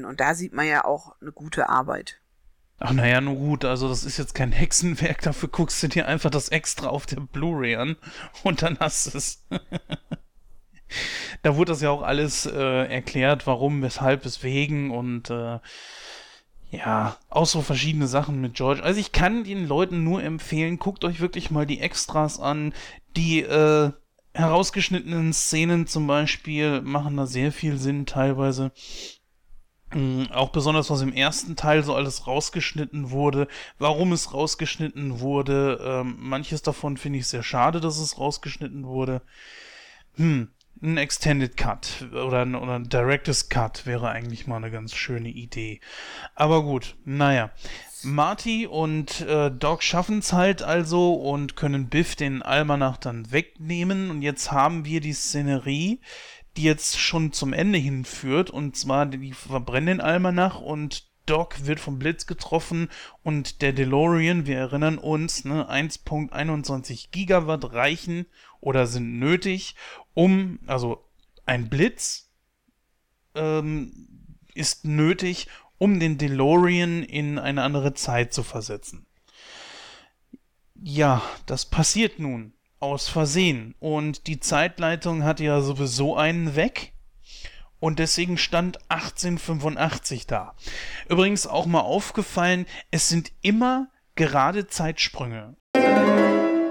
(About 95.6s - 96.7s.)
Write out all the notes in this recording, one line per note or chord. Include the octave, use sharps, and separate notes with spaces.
C4
G#3
G#3
C#5
E4